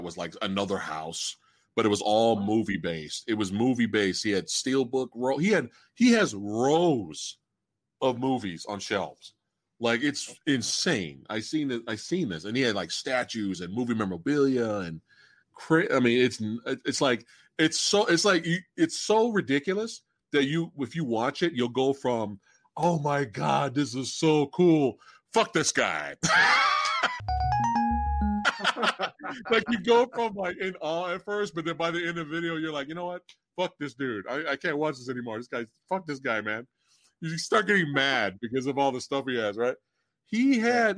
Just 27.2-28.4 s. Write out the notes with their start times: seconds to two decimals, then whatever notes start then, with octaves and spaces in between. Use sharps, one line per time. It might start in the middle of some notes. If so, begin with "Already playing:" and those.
Already playing: G#2
27.28 C#2 F#5
27.40 B2 F#5
27.52 G#5
27.60 A#3 A#5
27.75 A#3 G#5
27.91 C#2
28.06 C#2
28.21 G#3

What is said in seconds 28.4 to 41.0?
like you go from like in awe at first, but then by the end of the video, you're like, you know what? Fuck this dude. I, I can't watch this anymore. This guy, fuck this guy, man. You start getting mad because of all the stuff he has, right? He had